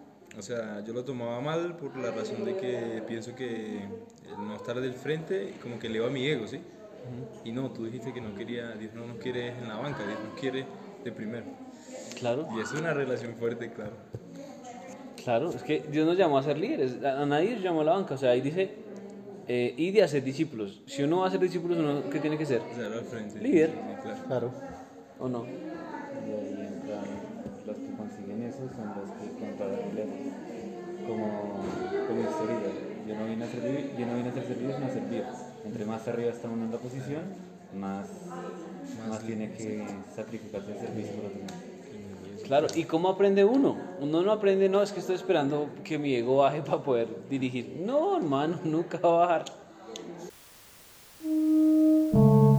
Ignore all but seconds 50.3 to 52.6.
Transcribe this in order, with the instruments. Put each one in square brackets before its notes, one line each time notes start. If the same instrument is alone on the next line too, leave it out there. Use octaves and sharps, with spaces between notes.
[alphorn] D#4
[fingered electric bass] C#3 G#3 [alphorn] A3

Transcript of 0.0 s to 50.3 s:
O sea, yo lo tomaba mal por la razón de que pienso que el no estar del frente como que eleva mi ego, ¿sí? Y no, tú dijiste que no quería, Dios no nos quiere en la banca, Dios nos quiere de primero. Claro, Y es una relación fuerte, claro. Claro, es que Dios nos llamó a ser líderes, a nadie nos llamó a la banca, o sea, ahí dice, eh, y de hacer discípulos. Si uno va a ser discípulos, uno, ¿qué tiene que ser? Al frente. Líder. Sí, claro. Claro. ¿O no? Y ahí entran los que consiguen eso, son los que controlan el ego. Como, como historia. Yo no vine a servir, yo no vine a ser servido, sino a servir. Entre más arriba está uno en la posición, más, más, tiene que sacrificarse el servicio por los demás. Claro, ¿y cómo aprende uno? Uno no aprende, no, es que estoy esperando que mi ego baje para poder dirigir. No, hermano, nunca va a bajar.